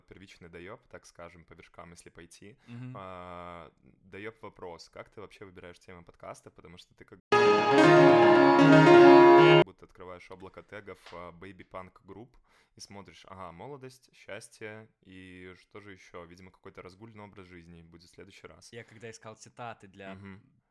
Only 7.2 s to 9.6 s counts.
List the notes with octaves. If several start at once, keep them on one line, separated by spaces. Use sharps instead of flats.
A#2 G#4
G#2
A#2
C#3
D#4
D#3 F4
C#3
A#2
G#2
C#3
D#3 C#4
D#4
C#3 F4
A#2
C#3
D#3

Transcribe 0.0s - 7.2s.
первичный доеб, так скажем, по вершкам, если пойти. А, Доеб вопрос, как ты вообще выбираешь темы подкаста, потому что ты как